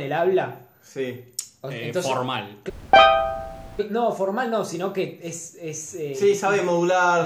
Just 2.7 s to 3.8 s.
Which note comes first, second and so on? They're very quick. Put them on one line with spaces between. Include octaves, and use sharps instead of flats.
G5 E5 D#6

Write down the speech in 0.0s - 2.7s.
el habla? Sí. Eh, formal.